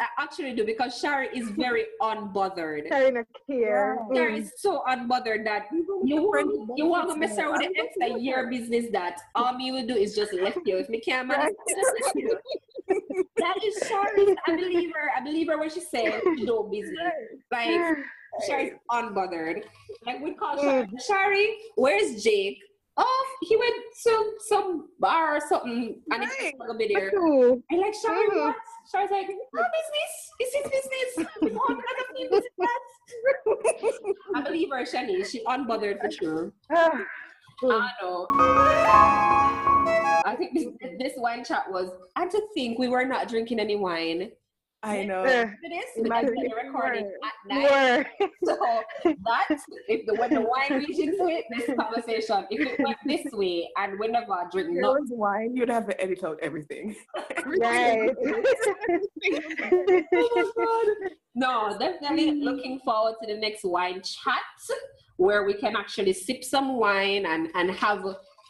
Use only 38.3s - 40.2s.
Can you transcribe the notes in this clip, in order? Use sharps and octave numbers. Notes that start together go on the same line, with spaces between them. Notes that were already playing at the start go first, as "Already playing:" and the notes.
Already playing: C#6
C5 D#6
C#5 D#6
D#5
E5
A5
C6
G#5 C#6
C#6
C#6
E5
G#5